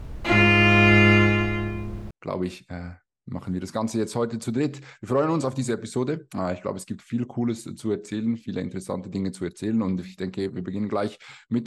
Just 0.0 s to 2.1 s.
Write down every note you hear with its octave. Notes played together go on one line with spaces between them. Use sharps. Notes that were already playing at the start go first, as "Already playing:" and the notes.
G#2 F4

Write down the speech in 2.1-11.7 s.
glaube ich, äh, machen wir das Ganze jetzt heute zu dritt. Wir freuen uns auf diese Episode. Ah, ich glaube, es gibt viel Cooles zu erzählen, viele interessante Dinge zu erzählen. Und ich denke, wir beginnen gleich mit